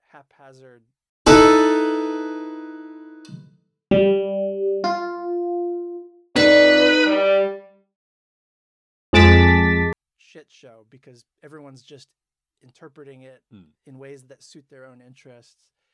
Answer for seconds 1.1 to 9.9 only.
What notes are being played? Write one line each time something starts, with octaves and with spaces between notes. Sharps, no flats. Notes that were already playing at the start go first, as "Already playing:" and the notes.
D#4 E4 A4 B4
G3
F4
F2 D#4 B4 D5
G3
F2 G#3 A5 D6 A6 B6